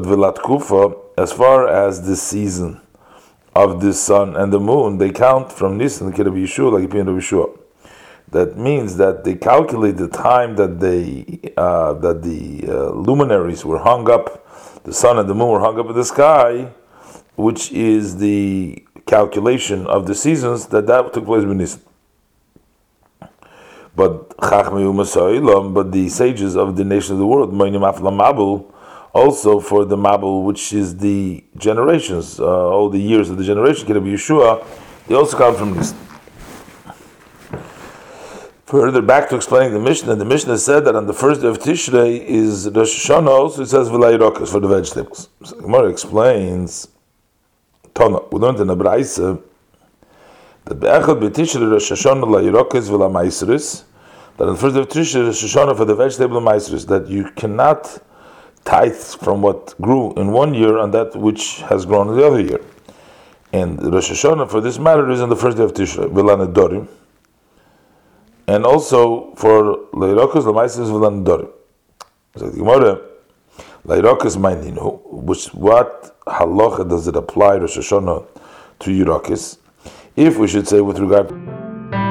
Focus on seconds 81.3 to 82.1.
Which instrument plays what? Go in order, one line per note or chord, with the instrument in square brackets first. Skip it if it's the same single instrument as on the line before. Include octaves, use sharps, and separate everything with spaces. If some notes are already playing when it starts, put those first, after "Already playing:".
Already playing: [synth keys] C2 [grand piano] F3
[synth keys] C3 A3
[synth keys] A2 [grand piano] G3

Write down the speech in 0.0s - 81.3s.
Vilat Kufa, as far as the season of the sun and the moon, they count from Nisan Rabbi Yeshua, like Rabbi Yeshua. That means that they calculate the time that they uh, that the uh, luminaries were hung up, the sun and the moon were hung up in the sky, which is the calculation of the seasons, that that took place in Nisan. But but the sages of the nation of the world, also for the Mabul, which is the generations, uh, all the years of the generation, can be Yeshua, they also come from Nisan. Further back to explaining the Mishnah, the Mishnah said that on the first day of Tishrei is Rosh Hashanah, also it says Vilayirokas for the vegetables. So Gemara explains, Tona, we learned in the Braisa, that Be'echad B'Tishrei Rosh Hashanah Layirokas Vila Maisris, that on the first day of Tishrei Rosh Hashanah for the vegetable Maisris, that you cannot tithe from what grew in one year on that which has grown in the other year. And Rosh Hashanah for this matter is on the first day of Tishrei, Vila Nedorim, and also for Leirokas Lamaisis V'Landorim. So the Gemara, Leirokas Maininu, which what halacha does it apply Rosh Hashanah to Yerokis? If we should say with regard